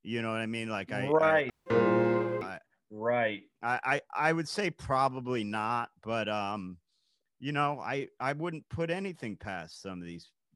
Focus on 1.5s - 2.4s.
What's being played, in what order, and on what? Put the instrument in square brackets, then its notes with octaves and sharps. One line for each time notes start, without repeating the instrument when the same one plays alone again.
[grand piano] A#2 [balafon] G3 E4 A#4 [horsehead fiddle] G#4 C5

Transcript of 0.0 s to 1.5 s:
You know what I mean? Like I, I- Right.